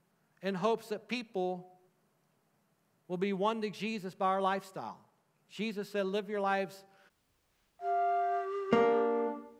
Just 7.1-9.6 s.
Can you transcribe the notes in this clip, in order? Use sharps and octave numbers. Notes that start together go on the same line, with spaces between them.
G4 F5
A#3 D4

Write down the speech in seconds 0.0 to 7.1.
in hopes that people will be won to Jesus by our lifestyle. Jesus said, Live your lives